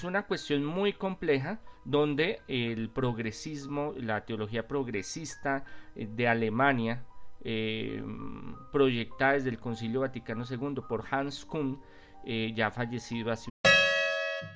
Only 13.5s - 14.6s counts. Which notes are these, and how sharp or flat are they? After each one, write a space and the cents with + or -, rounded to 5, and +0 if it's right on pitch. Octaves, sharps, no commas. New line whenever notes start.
C#5 +10 E5 -40